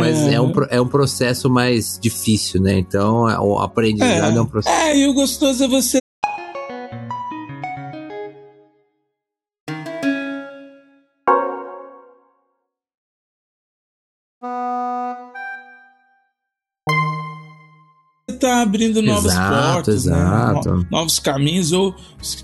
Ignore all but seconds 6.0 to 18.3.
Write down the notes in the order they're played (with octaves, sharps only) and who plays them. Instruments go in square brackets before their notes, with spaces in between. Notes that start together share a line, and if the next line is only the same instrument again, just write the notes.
[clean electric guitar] G#5
F4
C#5
B3
A#2
B5
D#4
C#3
F#5
C#3
D#4
G#4
[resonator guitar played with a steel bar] D#3
E4
C#4
[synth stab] B3 C#4 F#4 A#4 C5 C#5
[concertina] B3
G5
[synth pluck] D#3 C6